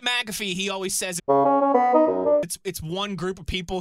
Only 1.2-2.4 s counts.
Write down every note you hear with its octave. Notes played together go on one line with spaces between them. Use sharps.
C#3
C#4
C#4
B3
D#4
F#2
D4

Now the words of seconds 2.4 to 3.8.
it's it's one group of people